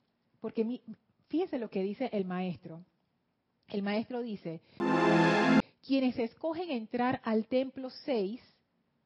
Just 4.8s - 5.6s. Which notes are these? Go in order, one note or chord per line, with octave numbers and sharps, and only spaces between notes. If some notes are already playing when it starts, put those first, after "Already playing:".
Already playing: E3 G#3 C4 F4 A5
G#5
A3 C4 F5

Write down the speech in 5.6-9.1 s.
quienes escogen entrar al templo 6